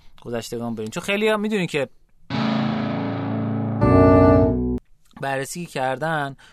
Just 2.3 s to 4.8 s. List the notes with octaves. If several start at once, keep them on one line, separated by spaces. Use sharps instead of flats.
A2 C#3
B1 F#2 B2 D4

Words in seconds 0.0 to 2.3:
گذشتگان برین چون خیلی می‌دونین که